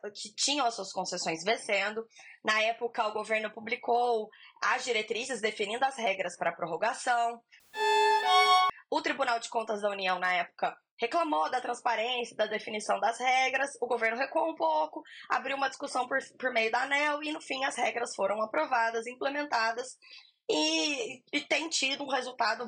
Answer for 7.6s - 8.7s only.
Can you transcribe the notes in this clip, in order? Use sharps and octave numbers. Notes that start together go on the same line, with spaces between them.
G#4 A5
F#5 C#6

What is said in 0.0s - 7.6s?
que tinham as suas concessões vencendo. Na época, o governo publicou as diretrizes definindo as regras para prorrogação.